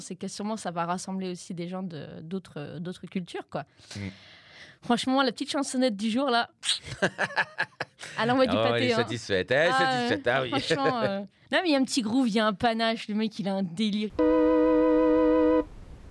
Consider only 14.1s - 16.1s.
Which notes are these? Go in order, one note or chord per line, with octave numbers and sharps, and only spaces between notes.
D#4 B4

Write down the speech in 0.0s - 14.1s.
c'est que sûrement ça va rassembler aussi des gens de- d'autres cultures, quoi. Mm. Franchement, la petite chansonnette du jour, là. Elle envoie du Oh, elle pâté. est hein. satisfaite, elle est Ah, satisfaite. Ah oui. Franchement, euh, non, mais il y a un petit groove, il y a un panache. Le mec, il a un délire,